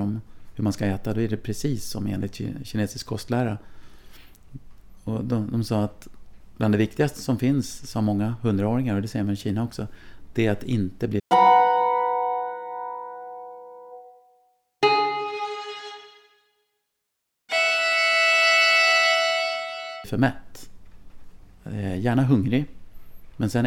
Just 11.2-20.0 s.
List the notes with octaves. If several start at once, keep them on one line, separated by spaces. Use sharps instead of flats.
B4 F#5 A#5 B5
G#4
E5 F#5